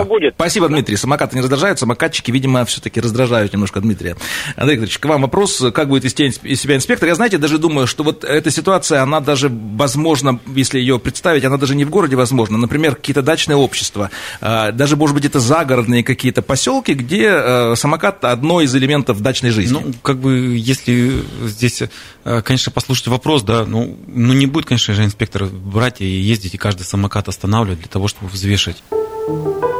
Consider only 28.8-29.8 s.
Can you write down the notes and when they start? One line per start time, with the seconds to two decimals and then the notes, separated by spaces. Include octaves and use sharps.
28.92 A4
29.28 D#2
29.45 G4
29.62 B4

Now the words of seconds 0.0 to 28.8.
это будет. Спасибо, Дмитрий. Самокаты не раздражают, самокатчики, видимо, все-таки раздражают немножко Дмитрия. Андрей Викторович, к вам вопрос, как будет вести из себя инспектор. Я, знаете, даже думаю, что вот эта ситуация, она даже, возможно, если ее представить, она даже не в городе возможна. Например, какие-то дачные общества, а, даже, может быть, это загородные какие-то поселки, где э, самокат одно из элементов дачной жизни. Ну, как бы, если здесь, э, конечно, послушать вопрос, да, ну, ну не будет, конечно же, инспектор брать и ездить и каждый самокат останавливать для того, чтобы взвешивать